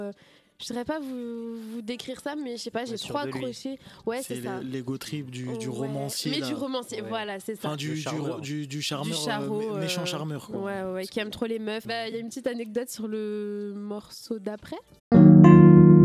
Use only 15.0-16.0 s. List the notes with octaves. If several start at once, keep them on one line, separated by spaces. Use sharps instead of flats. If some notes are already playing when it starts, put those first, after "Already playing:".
D#3 F#3 A#3
F4